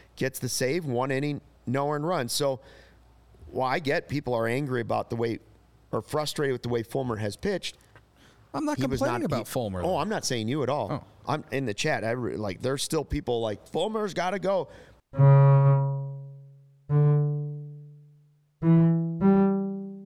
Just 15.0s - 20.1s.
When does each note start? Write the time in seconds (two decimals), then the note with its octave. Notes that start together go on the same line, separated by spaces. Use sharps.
15.16 C#3
16.90 D3
18.63 E3
19.21 G3